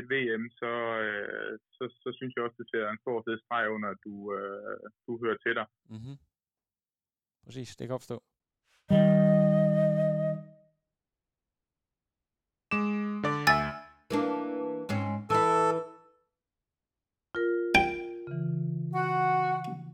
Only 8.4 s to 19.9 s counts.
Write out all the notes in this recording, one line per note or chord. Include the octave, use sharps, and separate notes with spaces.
D#3 G3 D#5
G#3 D6 E7
D3 D5 D6
D2 E5 G#5 E6 A6
E3 A#3 D4
G#2 C4 C#4
E3 E4 A4
F4 A#4
G5
C#3 E3
F#4 F#5